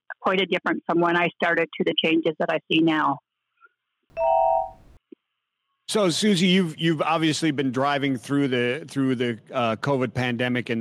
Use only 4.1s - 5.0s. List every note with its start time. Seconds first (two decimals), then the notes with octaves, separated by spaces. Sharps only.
4.17 E5
4.20 A#5
4.24 G5
4.27 F#5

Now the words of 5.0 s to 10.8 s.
So, Susie, you've you've obviously been driving through the through the uh, COVID pandemic and